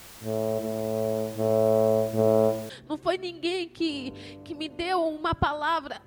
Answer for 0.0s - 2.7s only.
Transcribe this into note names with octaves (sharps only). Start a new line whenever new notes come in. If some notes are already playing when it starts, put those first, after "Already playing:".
A2
A2
A2
A2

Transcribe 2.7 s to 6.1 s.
não foi ninguém que, que me deu uma palavra.